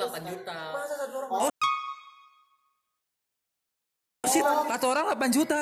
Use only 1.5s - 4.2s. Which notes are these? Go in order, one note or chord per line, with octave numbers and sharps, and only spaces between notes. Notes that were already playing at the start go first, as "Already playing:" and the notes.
C#6 D#6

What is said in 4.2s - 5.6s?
shit, satu orang 8 juta